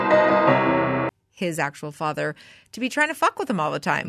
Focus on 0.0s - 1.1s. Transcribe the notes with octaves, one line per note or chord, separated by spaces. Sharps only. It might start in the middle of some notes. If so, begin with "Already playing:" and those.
Already playing: C2 B2 C5
C2 D#5
C2 D#5
C3 C#5
E2